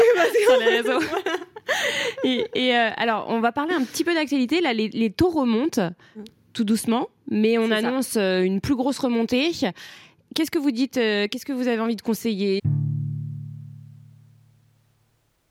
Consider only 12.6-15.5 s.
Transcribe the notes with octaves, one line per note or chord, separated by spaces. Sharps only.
A2 D3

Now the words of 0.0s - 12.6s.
sur les réseaux. et, euh, alors, on va parler un petit peu d'actualité. Là, les, taux remontent tout doucement, mais on annonce une plus grosse remontée. Qu'est-ce que vous dites Qu'est-ce que vous avez envie de conseiller?